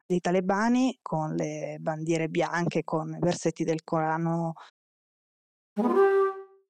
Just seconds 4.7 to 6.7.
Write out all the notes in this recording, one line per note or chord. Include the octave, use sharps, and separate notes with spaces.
G#3
B3
F4
G4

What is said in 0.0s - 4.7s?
Dei talebani con le bandiere bianche, con i versetti del Corano